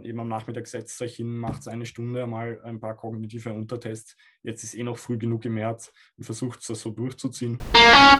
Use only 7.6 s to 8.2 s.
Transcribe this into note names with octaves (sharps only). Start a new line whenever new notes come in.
A#3
C#4